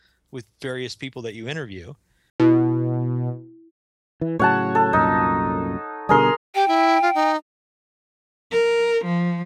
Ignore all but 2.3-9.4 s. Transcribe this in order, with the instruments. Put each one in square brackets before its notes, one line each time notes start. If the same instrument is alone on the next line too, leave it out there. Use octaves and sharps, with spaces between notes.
[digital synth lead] B2 [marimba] E4
[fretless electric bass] E3
[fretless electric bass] A2 C#3 F#3 [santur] C#5 F#5 A5
[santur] A4
[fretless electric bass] C2 F#2 A#2 [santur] D#4
[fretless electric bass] B2 D3 G3 [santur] G#4 A#4 C6
[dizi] G4 [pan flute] G5
[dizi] E4
F4
D#4
[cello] A#4
F3